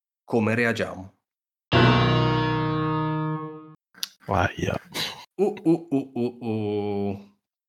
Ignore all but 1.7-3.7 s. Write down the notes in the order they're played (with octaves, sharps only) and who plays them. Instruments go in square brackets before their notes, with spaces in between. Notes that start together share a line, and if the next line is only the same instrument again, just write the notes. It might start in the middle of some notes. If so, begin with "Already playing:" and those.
[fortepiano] B1 A#2 F#6 [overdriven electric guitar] D#3